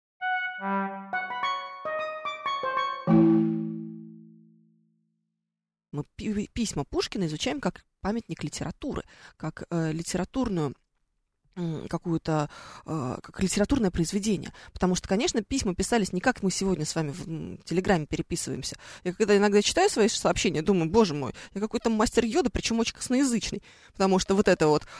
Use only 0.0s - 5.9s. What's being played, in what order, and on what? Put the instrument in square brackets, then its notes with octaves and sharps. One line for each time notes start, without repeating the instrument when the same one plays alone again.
[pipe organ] F#5
G3
[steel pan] F#5
B5
C#6
D#5
D#6
D6
C#6
C5
C#6
[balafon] E3 A3 E4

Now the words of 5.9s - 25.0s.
Мы пи- письма Пушкина изучаем как памятник литературы, как э, литературную какую-то, э, как литературное произведение. Потому что, конечно, письма писались не как мы сегодня с вами в Телеграме переписываемся. Я когда иногда читаю свои сообщения, думаю, боже мой, я какой-то мастер йода, причем очень косноязычный. Потому что вот это вот...